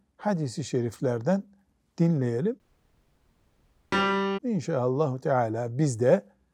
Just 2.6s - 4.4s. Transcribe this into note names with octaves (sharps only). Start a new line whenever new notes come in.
G3